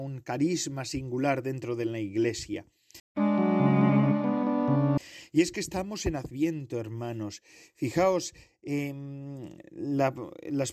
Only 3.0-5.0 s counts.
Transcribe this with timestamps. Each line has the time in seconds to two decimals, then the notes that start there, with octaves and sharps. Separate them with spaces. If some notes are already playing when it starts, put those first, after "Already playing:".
3.17 G#3 D4
3.38 F#3
3.60 C#3
3.81 D4
4.03 D4
4.24 B3
4.47 D4
4.68 C#3